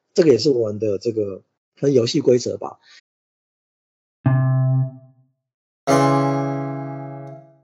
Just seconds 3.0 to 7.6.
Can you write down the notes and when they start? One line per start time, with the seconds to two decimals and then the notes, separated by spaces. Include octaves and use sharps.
4.26 C3
5.88 C#3 E3 D5 C6